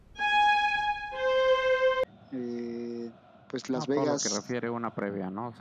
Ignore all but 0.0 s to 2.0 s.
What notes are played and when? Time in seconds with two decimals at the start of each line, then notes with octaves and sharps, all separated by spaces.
0.19 G#5
1.17 C5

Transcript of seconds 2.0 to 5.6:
eh, pues Las Vegas. Lo que refiere una previa, ¿no?